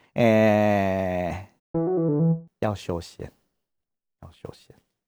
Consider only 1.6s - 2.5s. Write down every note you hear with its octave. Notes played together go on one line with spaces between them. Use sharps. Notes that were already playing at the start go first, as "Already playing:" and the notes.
E3
F#3
E3
D3
E3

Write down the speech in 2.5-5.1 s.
要修宪，要修宪，